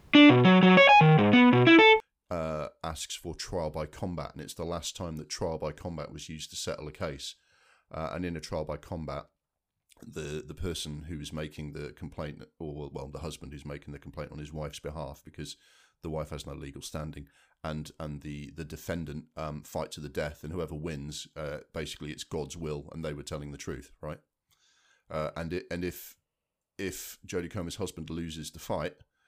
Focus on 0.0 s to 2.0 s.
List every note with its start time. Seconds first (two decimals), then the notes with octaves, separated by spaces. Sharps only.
0.15 D4
0.29 B2
0.45 F#3
0.63 F#3
0.77 C#5
0.89 G#5
1.01 D#3
1.18 G#2
1.33 B3
1.53 B2
1.67 E4
1.79 A4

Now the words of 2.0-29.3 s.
uh, asks for trial by combat, and it's the last time that trial by combat was used to settle a case. Uh, and in a trial by combat, the the person who is making the complaint, or well, the husband who's making the complaint on his wife's behalf, because the wife has no legal standing, and and the the defendant um, fight to the death, and whoever wins, uh, basically, it's God's will, and they were telling the truth, right? Uh, and it, and if if Jodie Comer's husband loses the fight,